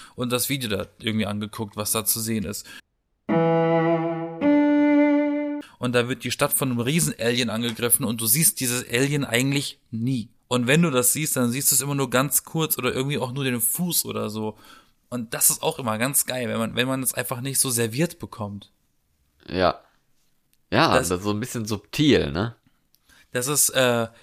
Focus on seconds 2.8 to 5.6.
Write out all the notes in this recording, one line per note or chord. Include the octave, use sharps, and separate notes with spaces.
E3
D4